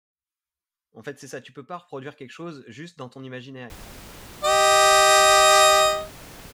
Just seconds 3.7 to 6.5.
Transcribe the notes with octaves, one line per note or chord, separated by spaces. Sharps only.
G4 D#5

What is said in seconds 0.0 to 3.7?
En fait, c'est ça. Tu peux pas reproduire quelque chose juste dans ton imaginaire.